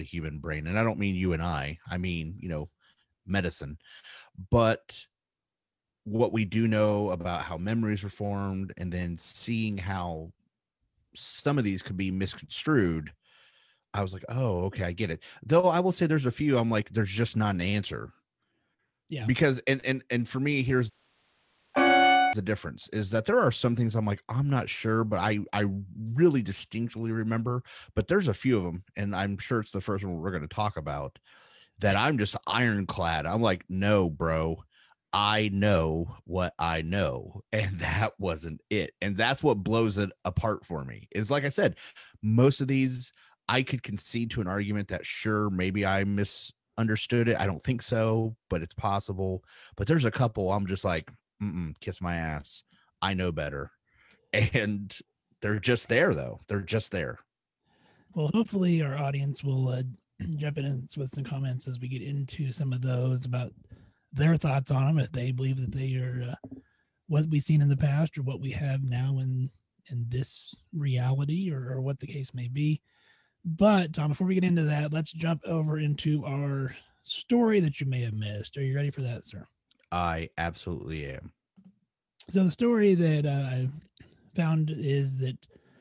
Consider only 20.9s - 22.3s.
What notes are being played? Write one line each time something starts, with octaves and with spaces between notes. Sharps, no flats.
C#4 F4 D5 F#5